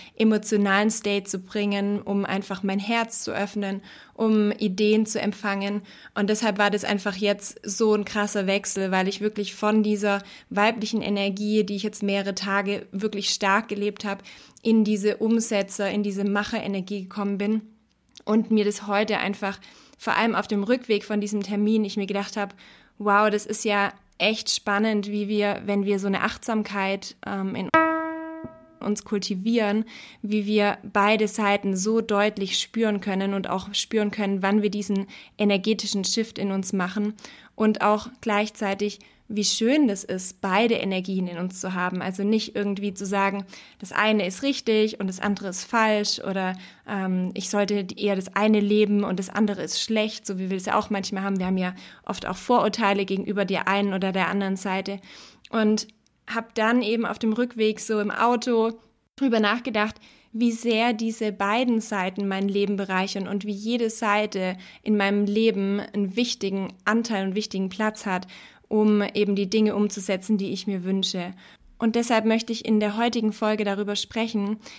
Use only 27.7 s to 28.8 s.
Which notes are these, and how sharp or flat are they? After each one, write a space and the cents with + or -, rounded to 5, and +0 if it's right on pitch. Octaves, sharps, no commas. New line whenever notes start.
E4 -40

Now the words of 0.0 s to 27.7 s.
emotionalen State zu bringen, um einfach mein Herz zu öffnen, um Ideen zu empfangen. Und deshalb war das einfach jetzt so ein krasser Wechsel, weil ich wirklich von dieser weiblichen Energie, die ich jetzt mehrere Tage wirklich stark gelebt habe, in diese Umsetzer, in diese Macherenergie gekommen bin und mir das heute einfach vor allem auf dem Rückweg von diesem Termin ich mir gedacht habe, wow, das ist ja echt spannend, wie wir, wenn wir so eine Achtsamkeit ähm, in